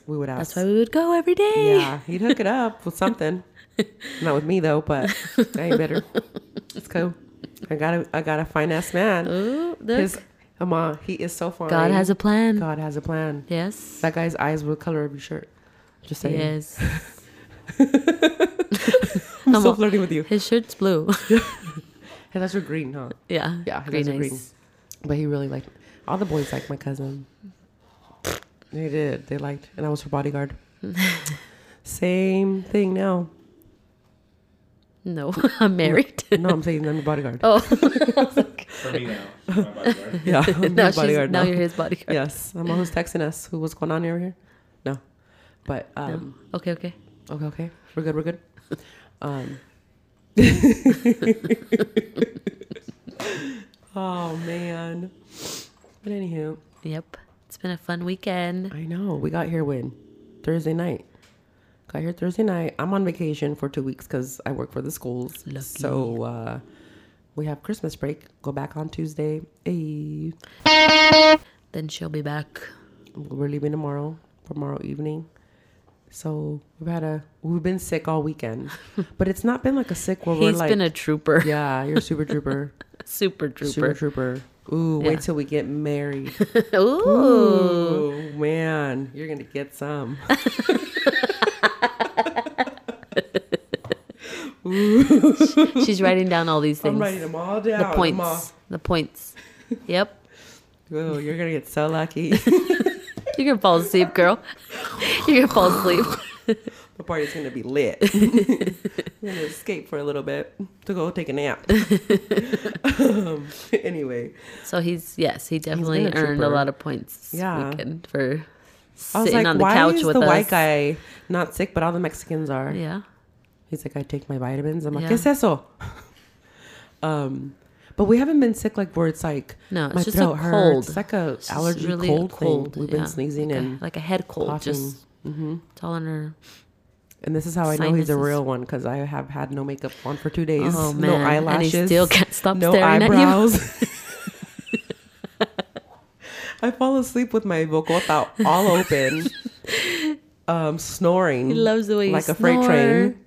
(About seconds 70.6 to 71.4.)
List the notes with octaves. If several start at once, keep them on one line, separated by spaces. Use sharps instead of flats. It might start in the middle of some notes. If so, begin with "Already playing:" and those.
D#4
D#4
D#4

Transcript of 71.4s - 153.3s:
Then she'll be back. We're leaving tomorrow, tomorrow evening. So we've had a we've been sick all weekend, but it's not been like a sick where we're He's like, been a trooper. yeah, you're a super trooper. Super trooper. Super trooper. Ooh, Yeah. wait till we get married. Ooh. Ooh, man, you're gonna get some. She's writing down all these things. I'm writing them all down. the points. The points. Yep. Ooh, you're gonna get so lucky. You're gonna fall asleep, girl. You're gonna fall asleep. The party's gonna be lit. I'm gonna escape for a little bit to go take a nap. um, anyway, So he's yes, he definitely a earned a lot of points this Yeah. weekend for sitting like, on the why couch is with the us. white guy not sick, but all the Mexicans are? Yeah. He's like, I take my vitamins. I'm like, Yeah. ¿qué es eso? um, but we haven't been sick like where it's like No, it's my just a throat hurts. cold. It's like a allergy really cold, cold. We've been sneezing like and a, like a head cold, coughing. just hmm telling her. And this is how I know he's a real one because I have had no makeup on for two days. Oh no eyelashes. and he still can't stop no staring eyebrows. I fall asleep with my vocota all open, um, snoring. He loves the way you like a freight train.